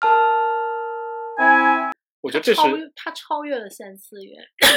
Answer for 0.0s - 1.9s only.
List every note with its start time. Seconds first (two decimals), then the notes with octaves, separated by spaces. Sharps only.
0.02 A#4 A5 F6
1.38 C4 E4 G#5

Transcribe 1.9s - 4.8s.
我觉得这是它超越了三次元，